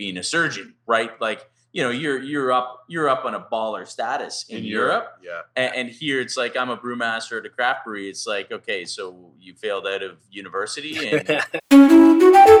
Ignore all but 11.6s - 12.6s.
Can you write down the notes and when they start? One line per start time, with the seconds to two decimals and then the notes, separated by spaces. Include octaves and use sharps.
11.71 C#4
11.89 E4
12.20 F#4
12.34 G5
12.47 A4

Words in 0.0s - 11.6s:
being a surgeon, right? Like you know you're you're up you're up on a baller status in, in Europe, Europe, yeah. And, and, here it's like I'm a brewmaster at a craft brewery. It's like okay, so you failed out of university and